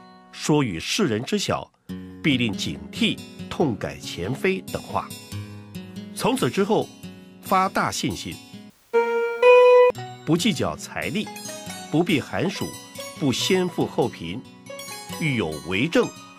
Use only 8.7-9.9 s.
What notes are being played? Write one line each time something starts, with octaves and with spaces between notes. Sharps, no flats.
A#4
B4